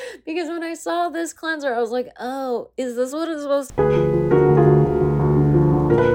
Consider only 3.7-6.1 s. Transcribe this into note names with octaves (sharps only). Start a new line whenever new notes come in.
D2 G#4 B4
F3
F3
D3 F#4 A#4
D2
F4 G#4
D2
D2
D2
D2
D3
F3
D3
A#2 A#4
B4